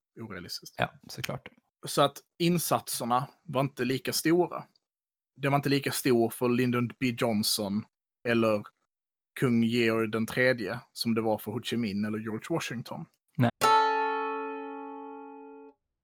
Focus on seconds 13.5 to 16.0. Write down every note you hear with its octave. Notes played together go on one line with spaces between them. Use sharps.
C#4 A4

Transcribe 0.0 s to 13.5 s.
orealistiskt. ja, såklart. Så att insatserna var inte lika stora. Det var inte lika stor för Lyndon B. Johnson eller kung Georg den tredje som det var för Ho Chi Minh eller George Washington. Nej.